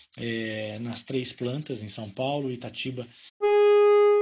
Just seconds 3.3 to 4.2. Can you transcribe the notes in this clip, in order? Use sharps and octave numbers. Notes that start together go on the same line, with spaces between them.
G#4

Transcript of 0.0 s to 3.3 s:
é, nas três plantas, em São Paulo, Itatiba